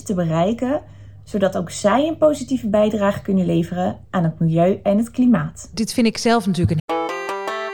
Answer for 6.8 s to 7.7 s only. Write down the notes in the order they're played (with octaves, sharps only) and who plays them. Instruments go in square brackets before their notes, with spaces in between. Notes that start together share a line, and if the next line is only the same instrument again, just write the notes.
[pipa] E3 [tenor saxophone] A4
[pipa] F3 [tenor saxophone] G4
[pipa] G3
A3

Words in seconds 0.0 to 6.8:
te bereiken, zodat ook zij een positieve bijdrage kunnen leveren aan het milieu en het klimaat. Dit vind ik zelf natuurlijk